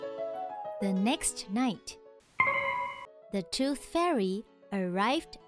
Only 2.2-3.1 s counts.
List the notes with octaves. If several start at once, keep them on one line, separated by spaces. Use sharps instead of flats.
C6
C#5
B5